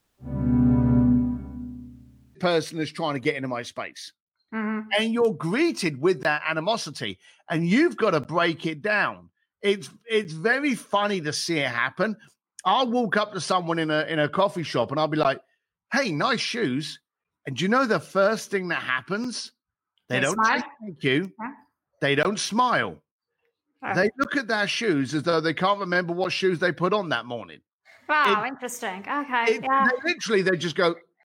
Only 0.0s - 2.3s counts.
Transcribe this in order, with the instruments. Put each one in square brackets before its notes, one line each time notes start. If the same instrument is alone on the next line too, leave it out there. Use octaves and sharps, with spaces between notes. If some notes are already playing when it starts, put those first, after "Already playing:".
[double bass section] C#2 B2 G3 B3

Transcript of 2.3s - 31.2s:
person that's trying to get into my space? Mm-hmm. And you're greeted with that animosity, and you've got to break it down it's it's very funny to see it happen. I'll walk up to someone in a in a coffee shop and I'll be like, "Hey, nice shoes." And do you know the first thing that happens? They, they don't smile. say thank you. Huh? They don't smile. They look at their shoes as though they can't remember what shoes they put on that morning. Wow, it, interesting. Okay, it, yeah. They literally, they just go.